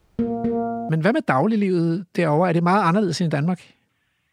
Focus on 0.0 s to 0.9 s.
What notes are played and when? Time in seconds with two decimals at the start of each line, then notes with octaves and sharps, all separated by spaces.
0.19 A#3
0.44 A#3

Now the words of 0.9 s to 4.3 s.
Men hvad med dagliglivet derovre? Er det meget anderledes end i Danmark?